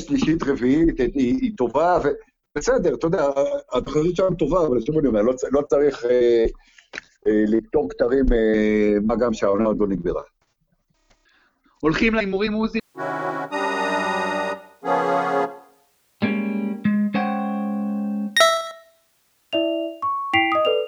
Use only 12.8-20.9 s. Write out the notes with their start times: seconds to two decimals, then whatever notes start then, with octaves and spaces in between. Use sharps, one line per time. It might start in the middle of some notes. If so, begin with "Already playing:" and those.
12.97 C3 D#3 C#4 E4 F#4
13.51 F#2 G3 D4 A#5 D#6
14.84 C#3 F3 A#3 B3 C#4 G#4
16.22 G3 G#3 A#3 C#4
16.85 G#3
17.14 G#3 C#4 C5 C#5 F#5 G5
18.37 E5 A#6
19.53 E4 D5 E5 F7
20.02 C#6
20.33 E4 G5 B6 C7 D7 F7
20.52 D#5 D#6
20.65 A4 B4 D5 F7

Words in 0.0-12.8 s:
שלישית, רביעית, היא, היא טובה, ובסדר, אתה יודע, התחזית שלנו טובה, אבל שוב אני אומר, לא, לא צריך אה, אה, לקטוף כתרים, אה, מה גם שהעונה עוד לא נגמרה. הולכים להימורים עוזי,